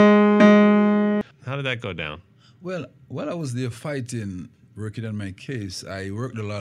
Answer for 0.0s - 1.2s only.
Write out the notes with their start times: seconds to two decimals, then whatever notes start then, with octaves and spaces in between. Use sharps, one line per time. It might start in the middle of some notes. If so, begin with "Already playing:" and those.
Already playing: G#3
0.40 G#3